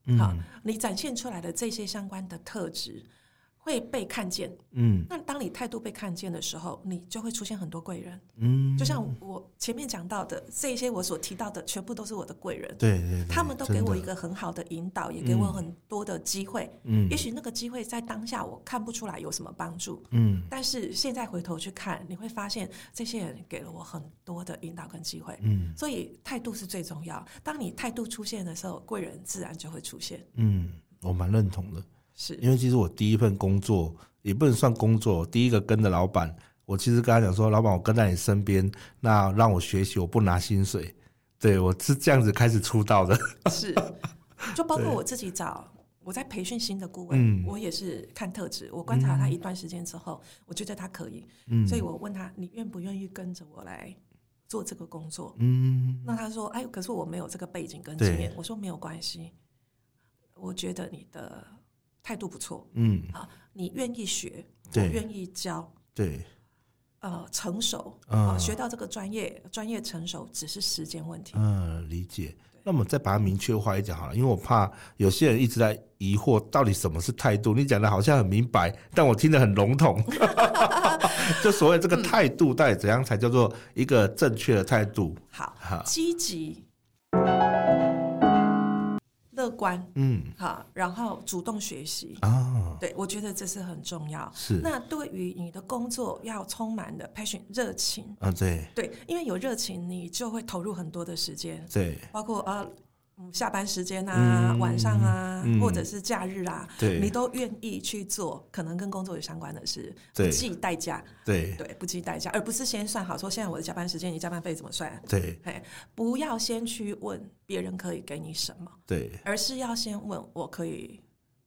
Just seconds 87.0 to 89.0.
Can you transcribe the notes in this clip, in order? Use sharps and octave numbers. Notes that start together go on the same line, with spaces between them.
C3 F#3 C4 A4
F#5
G#5
E5
C3 E3 C4 E5
D#3 G#3 C#4 F#5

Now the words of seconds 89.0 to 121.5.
乐观，嗯，好，然后主动学习。啊、哦，对，我觉得这是很重要。是，那对于你的工作要充满的 passion 热情。啊，对，对，因为有热情，你就会投入很多的时间，对，包括啊。嗯，下班时间啊、嗯，晚上啊、嗯，或者是假日啊，对，你都愿意去做可能跟工作有相关的事，不计代价，对。对，不计代价，而不是先算好说现在我的加班时间，你加班费怎么算？对，哎，不要先去问别人可以给你什么，对，而是要先问我可以